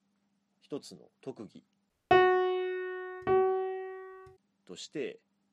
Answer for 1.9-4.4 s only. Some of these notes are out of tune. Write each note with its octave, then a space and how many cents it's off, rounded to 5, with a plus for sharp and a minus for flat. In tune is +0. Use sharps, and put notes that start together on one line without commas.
F#4 -10
F#4 +35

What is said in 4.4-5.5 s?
として